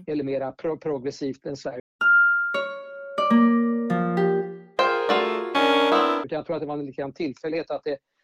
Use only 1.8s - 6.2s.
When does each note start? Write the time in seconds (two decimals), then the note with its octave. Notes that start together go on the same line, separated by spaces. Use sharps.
2.01 F6
2.54 C#5
3.18 D5
3.30 A#3
3.90 F3
4.17 G4
4.79 F4 G#4 A#4 C5 G5
5.09 A3 F4 F#4 D5
5.55 D#3 C#4 D4 A#4
5.92 B3 C4 E4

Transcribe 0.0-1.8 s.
eller mera pro progressivt än Sverige.